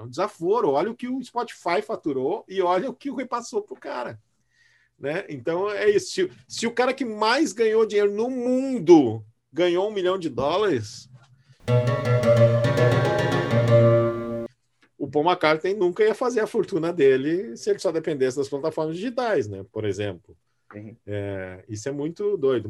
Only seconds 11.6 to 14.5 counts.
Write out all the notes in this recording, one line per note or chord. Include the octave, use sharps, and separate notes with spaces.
B2
C#3
B2
A#2
A#2
C#3 F3
B2 D#3
C#3 F3
F3 G#3
C#3 F3
C#3 F3
A#2
A#2